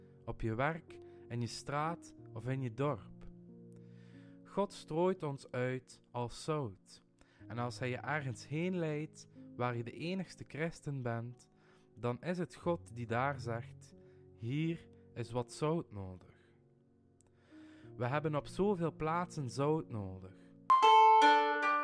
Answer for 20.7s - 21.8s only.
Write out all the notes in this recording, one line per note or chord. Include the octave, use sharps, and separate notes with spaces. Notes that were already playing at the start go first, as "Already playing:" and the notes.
Already playing: C6
A4
D4
G4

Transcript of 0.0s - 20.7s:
op je werk, in je straat of in je dorp. God strooit ons uit als zout. En als Hij je ergens heen leidt waar je de enigste christen bent, dan is het God die daar zegt: Hier is wat zout nodig. We hebben op zoveel plaatsen zout nodig.